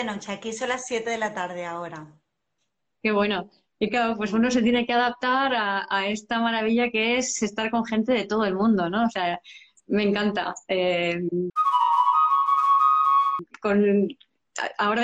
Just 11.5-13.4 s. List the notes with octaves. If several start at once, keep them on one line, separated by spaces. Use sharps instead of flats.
D#6
C#6
B5
A#5
C#6
B5
C#6
D#6
C#6
C#6
D#6
C#6
D#6
C#6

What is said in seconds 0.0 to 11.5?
noche. Aquí son las 7 de la tarde ahora. Qué bueno. Y claro, pues uno se tiene que adaptar a, esta maravilla que es estar con gente de todo el mundo, ¿no? O sea, me encanta. Eh,